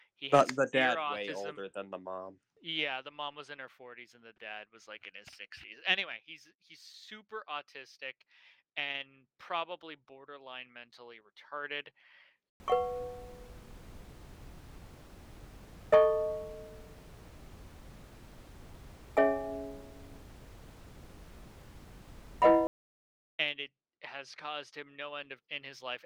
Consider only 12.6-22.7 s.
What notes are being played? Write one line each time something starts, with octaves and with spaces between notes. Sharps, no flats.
B4 F#5 C#6
A4 D#5 A5 C#6
C#4 G#4 C#5 E5 G#5
E4 B4 D#5 F#5 B5